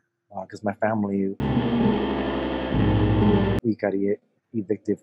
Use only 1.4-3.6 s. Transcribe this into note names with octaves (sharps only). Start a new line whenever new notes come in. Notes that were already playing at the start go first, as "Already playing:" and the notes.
Already playing: C#2 B2
A#3
C2 C3 G#3
A#1 G#2
G#3
G3